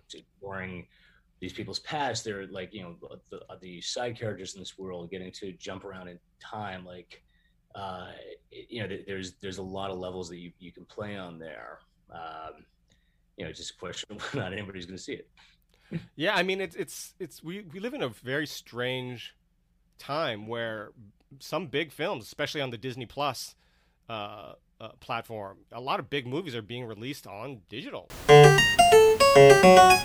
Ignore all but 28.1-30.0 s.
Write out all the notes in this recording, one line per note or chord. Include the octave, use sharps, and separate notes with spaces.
D3
G4
A#5
F5
A4
C#5
C#3
G4
F#3
F#4
G#5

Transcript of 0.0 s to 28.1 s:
you know, these people's past. They're like you know the, the side characters in this world getting to jump around in time. Like uh, you know, there's there's a lot of levels that you you can play on there. Um, you know, it's just a question of not anybody's going to see it. yeah, I mean, it's it's it's we we live in a very strange time where some big films, especially on the Disney Plus uh, uh, platform, a lot of big movies are being released on digital.